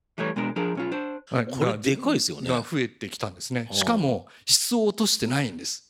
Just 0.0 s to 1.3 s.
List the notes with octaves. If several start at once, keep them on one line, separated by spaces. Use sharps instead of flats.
E3 G3 A3 C#5
B2 G#3 B3 D4 A#4
F3 D4 G#4 A#4
B1 C#4 F4
D4 C5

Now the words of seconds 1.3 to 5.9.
はいこれでかいですよね。が増えてきたんですね。しかも質を落としてないんです。